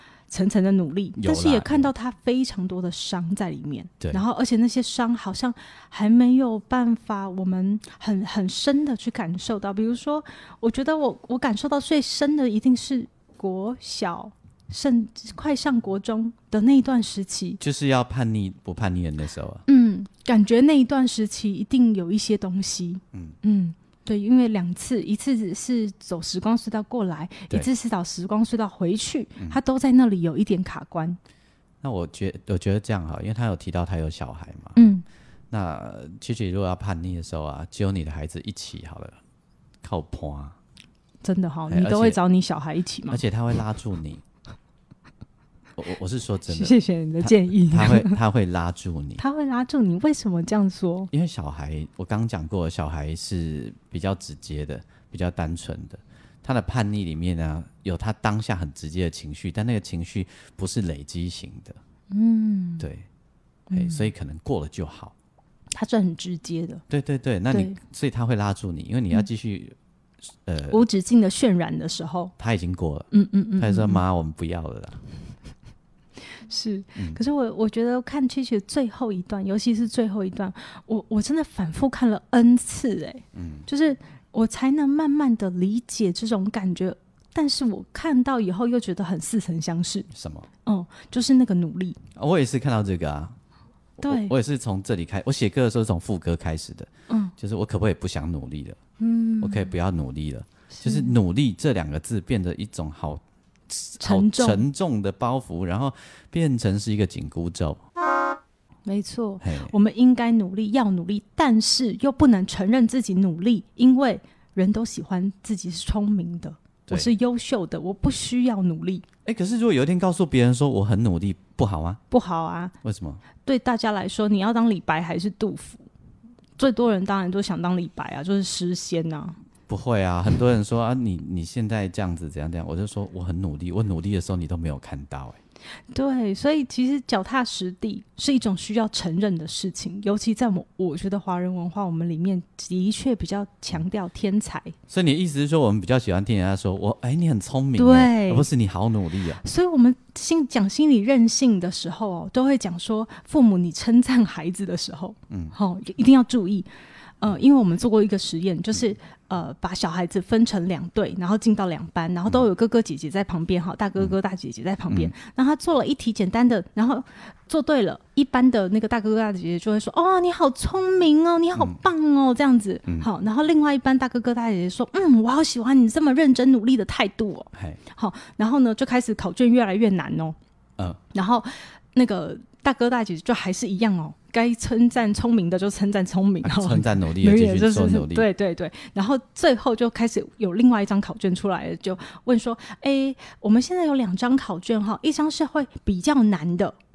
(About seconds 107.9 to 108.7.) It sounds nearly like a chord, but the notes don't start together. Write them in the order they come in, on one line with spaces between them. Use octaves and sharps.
F4 D#4 C#4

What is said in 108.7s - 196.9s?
没错，我们应该努力，要努力，但是又不能承认自己努力，因为人都喜欢自己是聪明的，我是优秀的，我不需要努力，哎，可是如果有一天告诉别人说我很努力，不好吗？不好啊。为什么？对大家来说，你要当李白还是杜甫？最多人当然都想当李白啊，就是诗仙啊。不会啊，很多人说啊，你你现在这样子怎样怎样，我就说我很努力，我努力的时候你都没有看到、哎，对，所以其实脚踏实地是一种需要承认的事情，尤其在我我觉得华人文化我们里面的确比较强调天才，所以你的意思是说，我们比较喜欢听人家说我，哎，你很聪明、对哎而不是你好努力啊。所以我们心讲心理韧性的时候哦，都会讲说，父母你称赞孩子的时候，嗯，好、一定要注意。呃，因为我们做过一个实验，就是呃，把小孩子分成两队，然后进到两班，然后都有哥哥姐姐在旁边，哈，大哥哥大姐姐在旁边。然后他做了一题简单的，然后做对了，一般的那个大哥哥大姐姐就会说：“哦，你好聪明哦，你好棒哦，这样子。好，然后另外一班大哥哥大姐姐说：“嗯，我好喜欢你这么认真努力的态度哦。”，好，然后呢，就开始考卷越来越难哦。嗯，然后那个大哥大姐就还是一样哦，该称赞聪明的就称赞聪明，啊哦称赞努力的继续没有就是做努力。对对对。然后最后就开始有另外一张考卷出来了，就问说：“哎，我们现在有两张考卷哈，一张是会比较难的。”